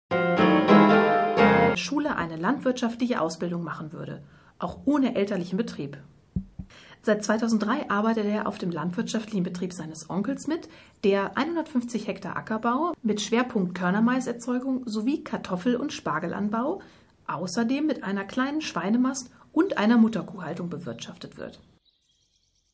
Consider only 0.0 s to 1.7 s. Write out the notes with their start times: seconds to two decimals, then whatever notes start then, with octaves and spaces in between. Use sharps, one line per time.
0.11 F3 F#4
0.37 D#3 F#3 A3 E4 D5
0.68 D#3 E3 G#3 F4 G#4 E5
0.89 G4 A4 D#5 F5
1.37 F2 C#3 G#3 A#3 A4 C#5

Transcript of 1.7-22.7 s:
Schule eine landwirtschaftliche Ausbildung machen würde, auch ohne elterlichen Betrieb. Seit 2003 arbeitet er auf dem landwirtschaftlichen Betrieb seines Onkels mit, der 150 Hektar Ackerbau mit Schwerpunkt Körnermaiserzeugung sowie Kartoffel- und Spargelanbau, außerdem mit einer kleinen Schweinemast und einer Mutterkuhhaltung bewirtschaftet wird.